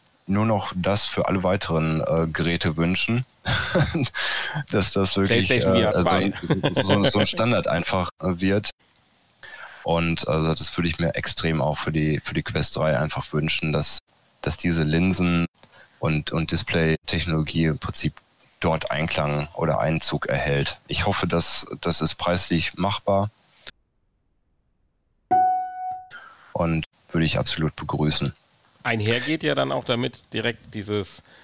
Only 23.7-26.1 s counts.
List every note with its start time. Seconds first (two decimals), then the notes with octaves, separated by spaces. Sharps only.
25.31 F#5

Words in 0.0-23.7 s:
nur noch das für alle weiteren äh, Geräte wünschen, dass das wirklich äh, so, so, so, ein Standard einfach wird. Und also das würde ich mir extrem auch für die, für die Quest 3 einfach wünschen, dass, dass diese Linsen und, und Display-Technologie im Prinzip dort Einklang oder Einzug erhält. Ich hoffe, dass das ist preislich machbar